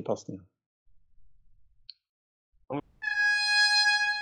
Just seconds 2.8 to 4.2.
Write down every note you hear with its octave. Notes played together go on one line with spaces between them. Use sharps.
G#5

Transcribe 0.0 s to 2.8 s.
passningar. Om